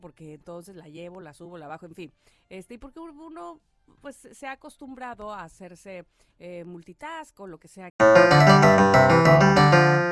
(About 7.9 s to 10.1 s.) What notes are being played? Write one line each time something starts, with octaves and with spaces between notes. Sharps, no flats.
A2
F3
D3 D5
E5
G3 D5
G2 E5
G2
C3 E5
E3
D2 E5
G3
D3 D5
F3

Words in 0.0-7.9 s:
porque entonces la llevo, la subo, la bajo, en fin. Este, y porque uno pues se ha acostumbrado a hacerse eh, multitask o lo que sea